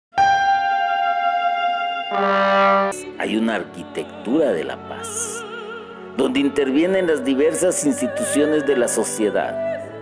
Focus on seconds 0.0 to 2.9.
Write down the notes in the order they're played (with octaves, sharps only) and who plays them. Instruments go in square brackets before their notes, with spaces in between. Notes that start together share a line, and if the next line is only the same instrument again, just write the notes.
[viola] F5 [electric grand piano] G5
[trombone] G3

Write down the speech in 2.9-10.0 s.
hay una arquitectura de la paz, donde intervienen las diversas instituciones de la sociedad